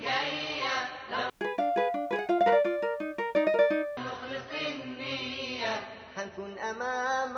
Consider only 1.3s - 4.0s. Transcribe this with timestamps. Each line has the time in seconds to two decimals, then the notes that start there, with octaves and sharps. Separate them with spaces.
1.41 G#4 B4
1.58 D4 F5
1.76 G#4 B4
1.94 D4
2.11 G#4 B4
2.19 F#5
2.29 F4 F5
2.41 F5
2.46 A#4 B4
2.52 D5
2.64 F4 D5
2.82 A#4
3.00 D#4
3.18 A#4
3.35 D#4 D5
3.47 D#5
3.54 A#4 D5
3.70 D#4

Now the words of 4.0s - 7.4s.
نخلص النية. هنكون أمام